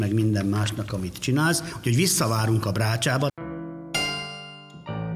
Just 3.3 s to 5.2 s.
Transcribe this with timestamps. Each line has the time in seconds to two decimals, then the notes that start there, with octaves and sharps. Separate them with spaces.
3.38 C#2 E3
3.95 D3 G3 F5
4.86 A1 D5 A#5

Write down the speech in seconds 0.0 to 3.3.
meg minden másnak, amit csinálsz. Úgyhogy visszavárunk a brácsába